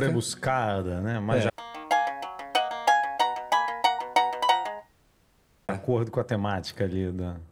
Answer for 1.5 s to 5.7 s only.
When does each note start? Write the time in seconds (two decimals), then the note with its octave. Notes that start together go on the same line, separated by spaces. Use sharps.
1.58 A#3
1.74 D#3
1.91 A#3 F5 G#5
2.07 C#3
2.22 F#3
2.39 C#3
2.55 A#3 D#5 F#5
2.71 A#3
2.87 C#3 F5 G#5
3.03 C#3
3.19 B2 F#5 A#5
3.36 B2
3.52 A#3 G#5 B5
3.68 A#3
3.84 A#3 F#5 A#5
4.00 B2
4.16 B2 F#5 A#5
4.33 B2
4.42 B5
4.49 F3 F#5 A#5
4.65 G#3